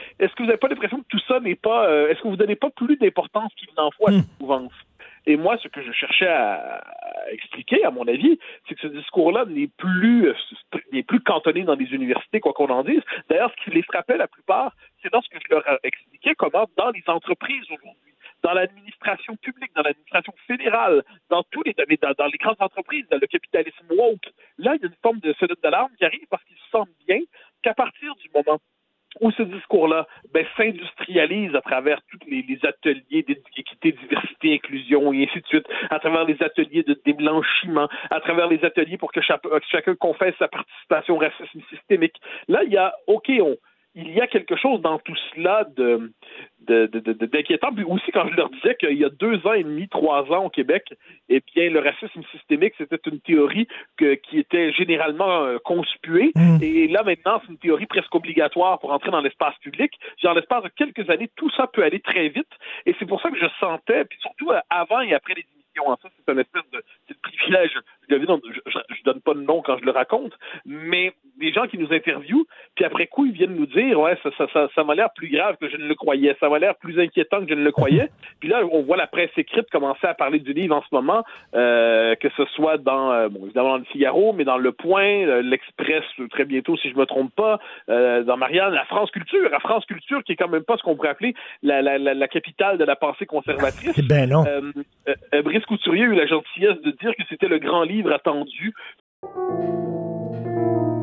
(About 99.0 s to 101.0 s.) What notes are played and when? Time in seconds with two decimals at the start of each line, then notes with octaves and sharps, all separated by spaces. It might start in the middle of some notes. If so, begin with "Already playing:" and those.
99.23 G4
99.35 F#4
99.48 A2 E3 F4
99.84 A2 E3
100.21 A#2
100.45 F4
100.56 A#2 E4
100.75 D#4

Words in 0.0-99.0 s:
Est-ce que vous n'avez pas l'impression que tout ça n'est pas, euh, est-ce que vous ne donnez pas plus d'importance qu'il n'en faut à cette mouvance? Et moi, ce que je cherchais à, expliquer, à mon avis, c'est que ce discours-là n'est plus, euh, n'est plus cantonné dans les universités, quoi qu'on en dise. D'ailleurs, ce qui les frappait la plupart, c'est lorsque je leur expliquais comment, dans les entreprises aujourd'hui, dans l'administration publique, dans l'administration fédérale, dans tous les dans, dans les grandes entreprises, dans le capitalisme woke, là, il y a une forme de sonnette d'alarme qui arrive parce qu'ils se sentent bien qu'à partir du moment où ce discours-là ben, s'industrialise à travers tous les, ateliers d'équité, diversité, inclusion et ainsi de suite, à travers les ateliers de déblanchiment, à travers les ateliers pour que chaque, chacun confesse sa participation au racisme systémique. Là, il y a, OK, on, il y a quelque chose dans tout cela de, d'inquiétant. Puis aussi, quand je leur disais qu'il y a deux ans et demi, trois ans au Québec, eh bien, le racisme systémique, c'était une théorie que, qui était généralement euh, conspuée. Mm. Et là, maintenant, c'est une théorie presque obligatoire pour entrer dans l'espace public. Genre, l'espace de quelques années, tout ça peut aller très vite. Et c'est pour ça que je sentais, puis surtout euh, avant et après les ça, c'est un espèce de, le privilège. Je, je donne pas de nom quand je le raconte, mais des gens qui nous interviewent, puis après coup, ils viennent nous dire, ouais, ça, ça, ça, ça m'a l'air plus grave que je ne le croyais, ça m'a l'air plus inquiétant que je ne le croyais. puis là, on voit la presse écrite commencer à parler du livre en ce moment, euh, que ce soit dans, euh, bon, évidemment dans le Figaro, mais dans Le Point, euh, l'Express, très bientôt, si je me trompe pas, dans Marianne, la France Culture, la France Culture, qui est quand même pas ce qu'on pourrait appeler la, la, la, la capitale de la pensée conservatrice. Ben non. Euh, Couturier a eu la gentillesse de dire que c'était le grand livre attendu